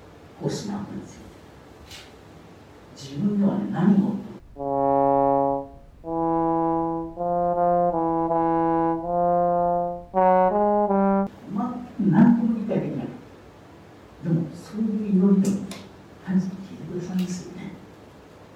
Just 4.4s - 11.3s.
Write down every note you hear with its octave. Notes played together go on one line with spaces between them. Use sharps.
C#3
E3
F3
F3
E3
E3
F3
F#3
G#3
G3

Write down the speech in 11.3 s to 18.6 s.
まあ何とも理解できないでもそういう祈りでも神様聞いてくださいますよね